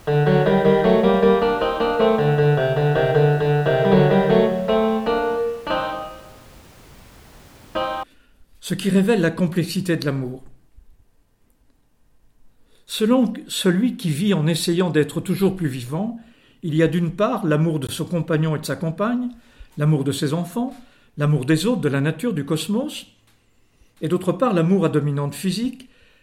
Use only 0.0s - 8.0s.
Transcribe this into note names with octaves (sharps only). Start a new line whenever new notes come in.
D3
D3 F#3
D#3 G3
D#3 G3
F#3 A3
G3 A#3
G3 A#3
A#3 D4
C4 D#4
A#3 D4
A3 C4
D3
D3
C3
D3
C3 D#3
D3
D3
C3 D#3
G3
D3 F#3
D#3 G3
F#3 A3
A3 C4
A#3 D4
D4
C4 D#4
C4 D#4